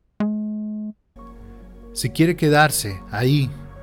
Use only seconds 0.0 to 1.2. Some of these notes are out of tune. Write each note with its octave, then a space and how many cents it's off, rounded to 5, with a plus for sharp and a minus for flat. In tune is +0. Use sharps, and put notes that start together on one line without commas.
G#3 +40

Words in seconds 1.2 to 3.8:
si quiere quedarse ahí,